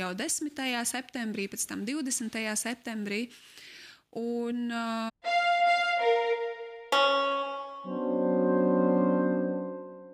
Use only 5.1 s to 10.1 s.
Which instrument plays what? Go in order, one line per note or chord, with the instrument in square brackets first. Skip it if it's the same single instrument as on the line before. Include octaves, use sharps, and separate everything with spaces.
[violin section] F5
F5
A#4
[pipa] C#4
[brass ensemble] F#3 B3 C#4 D4 C5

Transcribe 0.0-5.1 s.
jau 10. septembrī, pēc tam 20. septembrī. Un,